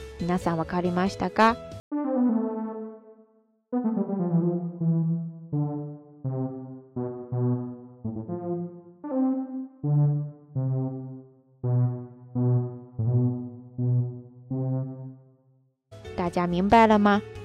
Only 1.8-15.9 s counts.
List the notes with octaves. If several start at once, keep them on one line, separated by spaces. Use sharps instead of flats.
D4
C4
B3
A3
B3
A3
G3
G3
F3
E3
F3
E3
D3
C3
B2
B2
A2
A2
F3
D4
C4
D3
C3
B2
B2
A2
B2
B2
C3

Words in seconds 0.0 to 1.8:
皆さんわかりましたか？